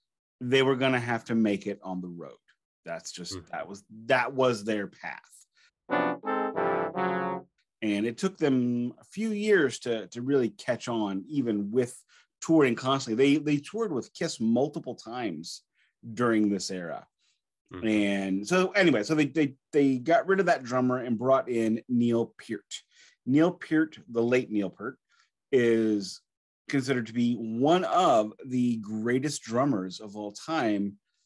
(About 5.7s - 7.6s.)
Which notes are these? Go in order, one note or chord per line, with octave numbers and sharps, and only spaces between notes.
C3 F3 F#3 B3 C#4 D4
G#3 C4 D#4 G#4 A4
G2 C3 E3 F3 G4 A4
D2 C#3 F3 F#3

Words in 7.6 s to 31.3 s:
and it took them a few years to to really catch on, even with touring constantly. They they toured with Kiss multiple times during this era. Mhm. And so anyway, so they, they they got rid of that drummer and brought in Neil Peart. Neil Peart, the late Neil Peart, is considered to be one of the greatest drummers of all time,